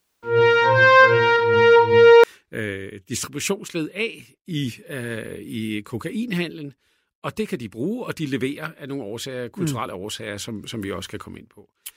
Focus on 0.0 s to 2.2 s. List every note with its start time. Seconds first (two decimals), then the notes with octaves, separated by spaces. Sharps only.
0.25 A#2 A#4
0.63 A#2 C5
1.02 A#2 A#4
1.40 A2 A#4
1.78 A2 A#4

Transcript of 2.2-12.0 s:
øh, distributionsled af i, øh, i kokainhandlen, og det kan de bruge, og de leverer af nogle årsager, kulturelle mm. årsager, som, som vi også kan komme ind på.